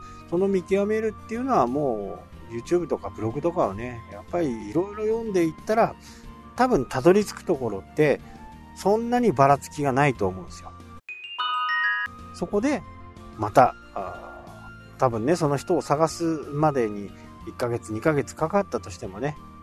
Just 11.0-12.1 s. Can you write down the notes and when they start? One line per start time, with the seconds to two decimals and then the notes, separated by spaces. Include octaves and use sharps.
11.09 D#7
11.24 F7
11.39 B5 D#6 F#6 F#7
11.54 F7
11.69 A#6
11.84 G#6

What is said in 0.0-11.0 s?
その見極めるっていうのはもう YouTube とかブログとかをね、やっぱりいろいろ読んでいったら、多分たどり着くところって、そんなにばらつきがないと思うんですよ。